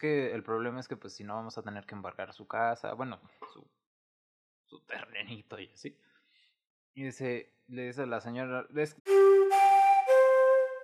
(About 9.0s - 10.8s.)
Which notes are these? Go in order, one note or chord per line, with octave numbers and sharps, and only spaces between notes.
G4
G5
C5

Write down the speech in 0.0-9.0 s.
que el problema es que pues si no vamos a tener que embargar su casa, bueno, su, su terrenito y así. Y dice, le dice la señora, "Es-